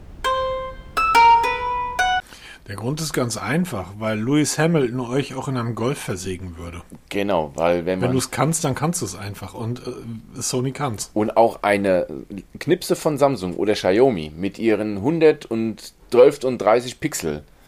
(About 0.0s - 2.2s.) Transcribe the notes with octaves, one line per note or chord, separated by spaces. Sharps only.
C5
E6
A#4
B4
F#5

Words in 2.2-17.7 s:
Der Grund ist ganz einfach, weil Lewis Hamilton euch auch in einem Golf versägen würde. Genau, weil wenn man. Wenn du es kannst, dann kannst du es einfach und äh, Sony kann's. Und auch eine Knipse von Samsung oder Xiaomi mit ihren 100 und 12 und 30 Pixel